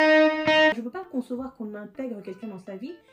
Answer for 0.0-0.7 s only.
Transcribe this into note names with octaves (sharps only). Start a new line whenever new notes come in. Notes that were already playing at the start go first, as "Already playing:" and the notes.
Already playing: D#4
D#4